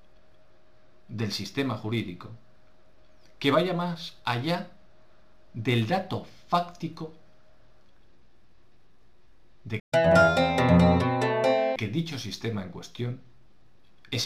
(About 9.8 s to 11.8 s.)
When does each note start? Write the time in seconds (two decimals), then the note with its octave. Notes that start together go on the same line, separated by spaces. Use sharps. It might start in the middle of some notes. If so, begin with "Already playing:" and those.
9.94 E3
10.04 E2
10.11 F2
10.15 E2 F4
10.36 E2 C4
10.58 B2
10.69 F2
10.79 C4
11.00 B2
11.22 A3
11.44 C4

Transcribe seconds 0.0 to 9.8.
del sistema jurídico que vaya más allá del dato fáctico de